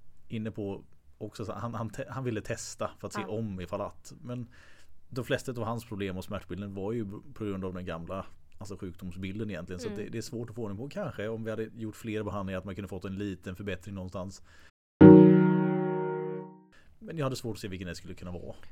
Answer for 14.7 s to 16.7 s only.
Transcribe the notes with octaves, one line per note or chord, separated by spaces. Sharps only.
D#3 F#3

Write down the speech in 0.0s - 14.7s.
inne på också, så han, han, han ville testa för att se Ja. om ifall att. Men de flesta av hans problem och smärtbilden var ju på grund av den gamla Alltså sjukdomsbilden egentligen. Så Mm. det, det är svårt att få ordning på. Kanske om vi hade gjort fler behandlingar att man kunde fått en liten förbättring någonstans.